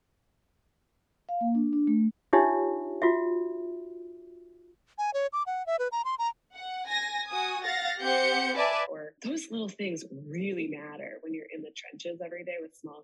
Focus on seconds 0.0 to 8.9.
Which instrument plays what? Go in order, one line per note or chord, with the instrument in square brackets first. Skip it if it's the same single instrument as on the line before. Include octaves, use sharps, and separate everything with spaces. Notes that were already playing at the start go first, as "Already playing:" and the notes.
[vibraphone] F5
A#3
D4
D4
A3
[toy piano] D4 D#4 F4 G4 C#5 E5
F4 F#4 E5
[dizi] G#5
C#5
D6
F#5
E5
B4
A#5
C6
A#5
[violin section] F#5
G#5 A#6
F#4 G#5 D#6
F5 F#5 A6 A#6
C4 G4 F#5 G6 C#7
B4 D5 E5 G#5 A5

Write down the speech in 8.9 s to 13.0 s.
Or those little things really matter when you're in the trenches every day with small